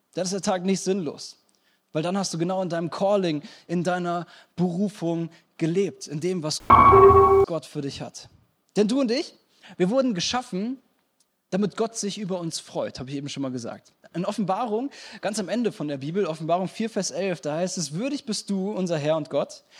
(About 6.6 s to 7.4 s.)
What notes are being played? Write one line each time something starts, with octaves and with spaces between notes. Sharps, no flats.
C#6
G4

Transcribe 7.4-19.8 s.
Gott für dich hat. Denn du und ich, wir wurden geschaffen, damit Gott sich über uns freut, habe ich eben schon mal gesagt. In Offenbarung, ganz am Ende von der Bibel, Offenbarung 4, Vers 11, da heißt es, würdig bist du, unser Herr und Gott,